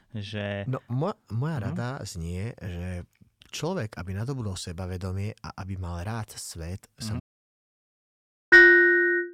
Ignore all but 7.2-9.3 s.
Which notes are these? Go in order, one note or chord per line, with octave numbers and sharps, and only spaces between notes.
F4 F#6 G6 A#6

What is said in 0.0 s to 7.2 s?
že... No, moja, moja uh-huh. rada znie, že človek, aby nadobudol sebavedomie a aby mal rád svet, sa mhm.